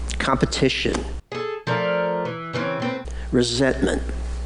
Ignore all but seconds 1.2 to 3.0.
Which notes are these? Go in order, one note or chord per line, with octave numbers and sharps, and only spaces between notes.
G#4 A4
F3 A3 A#4 D5
E3
C#3 E3 A3 C4
A2 C4 B4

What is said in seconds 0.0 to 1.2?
competition,